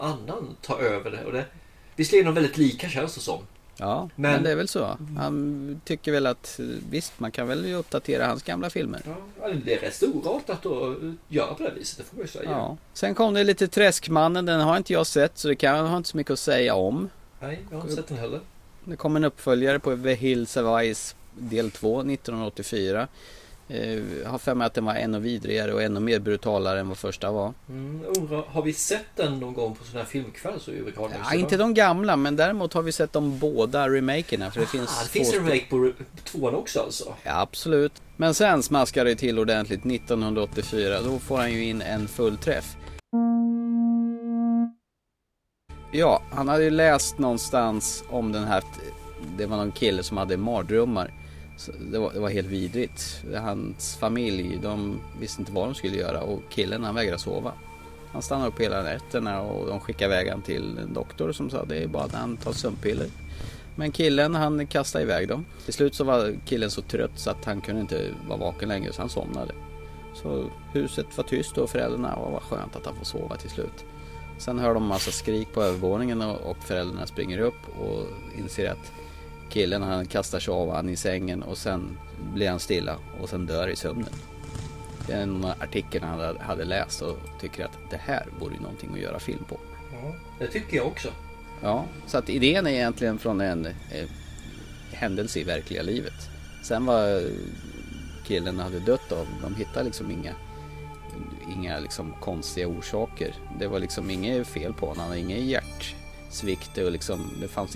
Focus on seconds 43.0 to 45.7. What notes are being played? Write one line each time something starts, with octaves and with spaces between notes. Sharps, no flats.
A#3